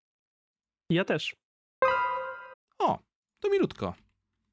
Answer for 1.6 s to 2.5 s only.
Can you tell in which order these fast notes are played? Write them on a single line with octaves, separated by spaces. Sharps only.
C5 D#6 B5 F6